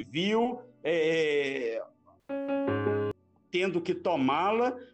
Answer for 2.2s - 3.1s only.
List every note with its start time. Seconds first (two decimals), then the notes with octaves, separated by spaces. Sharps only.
2.29 C#4
2.48 C#4
2.67 G#2
2.86 G#3